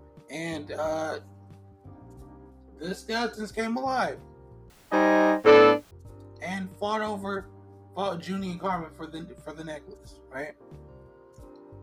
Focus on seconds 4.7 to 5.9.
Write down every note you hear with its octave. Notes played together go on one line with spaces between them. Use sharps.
G3 D#4 C5 D#5 G#5
A2 B3 D4 A4